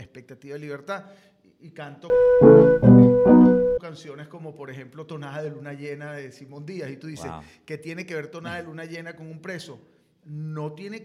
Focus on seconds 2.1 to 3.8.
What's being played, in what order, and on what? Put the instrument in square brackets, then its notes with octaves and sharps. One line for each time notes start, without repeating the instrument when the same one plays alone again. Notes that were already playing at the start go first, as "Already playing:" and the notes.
Already playing: [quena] B4
[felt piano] C#3 E3 A3 C#4 E4
[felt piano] B2 G3 B3 [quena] B4 C5
[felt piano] F#3 B3 D#4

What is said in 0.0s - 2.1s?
expectativa de libertad. Y, y canto